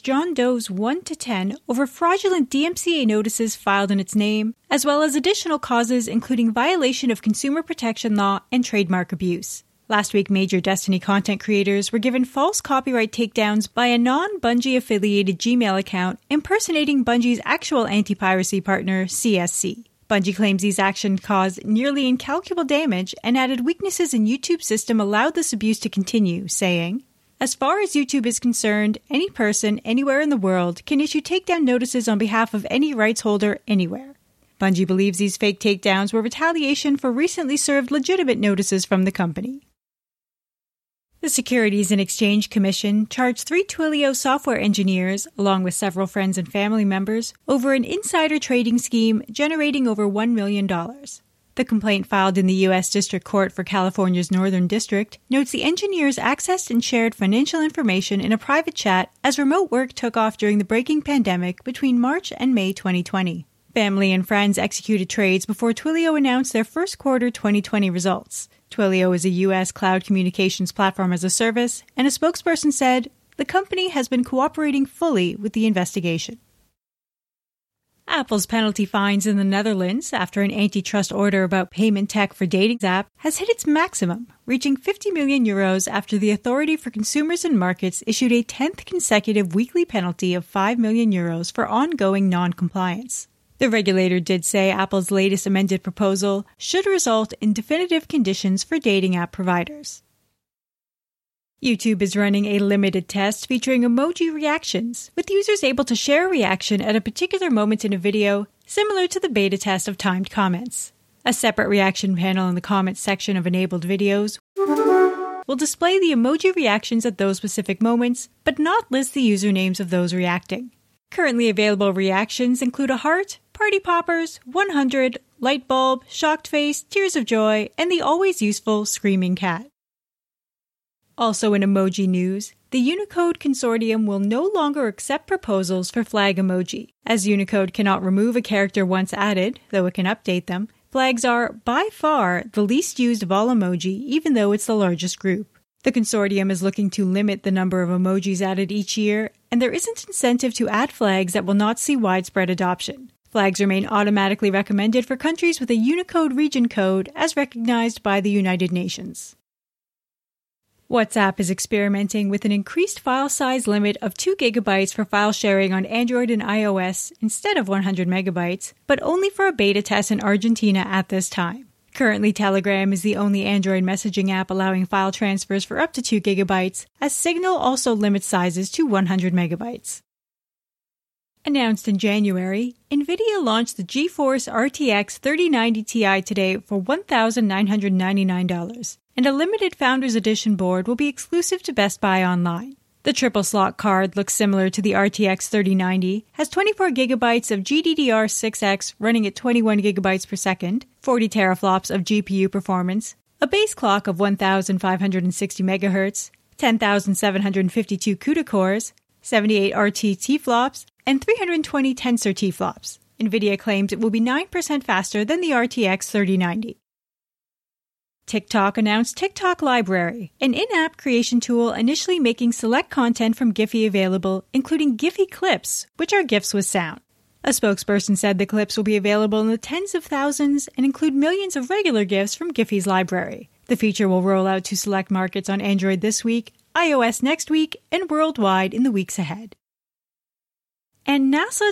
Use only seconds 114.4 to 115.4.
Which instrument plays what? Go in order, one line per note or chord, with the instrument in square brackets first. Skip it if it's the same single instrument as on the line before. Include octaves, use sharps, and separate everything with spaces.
[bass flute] G4
D4
A4
F#4